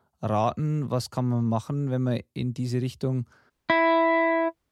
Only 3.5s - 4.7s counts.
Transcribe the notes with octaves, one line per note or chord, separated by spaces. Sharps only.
E4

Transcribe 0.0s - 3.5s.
raten? Was kann man machen, wenn man in diese Richtung